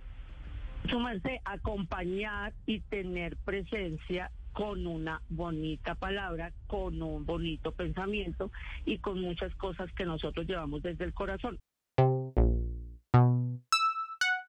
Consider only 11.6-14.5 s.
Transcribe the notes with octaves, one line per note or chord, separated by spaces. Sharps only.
C3
A#1
B2
E6
F#5